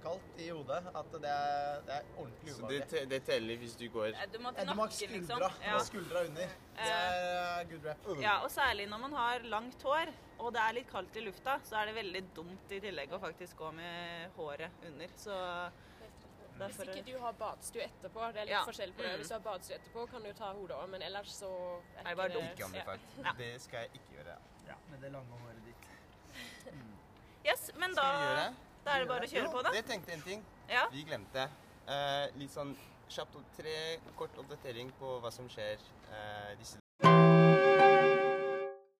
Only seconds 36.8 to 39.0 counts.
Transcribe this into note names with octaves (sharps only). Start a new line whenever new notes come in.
E3 G4 C#5 C6
G5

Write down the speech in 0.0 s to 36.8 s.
kaldt i hodet at det er, det er ordentlig Så det, det teller hvis du går Eh, Du må til ha nakken, liksom. skuldra, Ja. skuldra under. Det er good rap. ja, og særlig når man har langt hår, og det er litt kaldt i lufta, så er det veldig dumt i tillegg å faktisk gå med håret under. Så Hvis ikke du har badstue etterpå, det er litt Ja. forskjell på det. Mm. Hvis du har badstue etterpå, kan du ta hodet òg, men ellers så Er det bare dumt. Ikke anbefalt. Ja. Det skal jeg ikke gjøre. Ja, med det lange håret ditt. Yes, men da, Skal vi gjøre? Da er det bare å kjøre på, da. Jeg tenkte en ting. Ja. Vi glemte. Eh, litt sånn kjapt opp, tre kort oppdatering på hva som skjer eh, disse